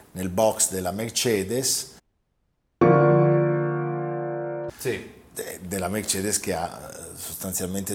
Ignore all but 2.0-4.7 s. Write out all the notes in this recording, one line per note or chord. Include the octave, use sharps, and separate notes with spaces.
D3 F3 A#3 C#6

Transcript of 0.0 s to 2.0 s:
nel box della Mercedes,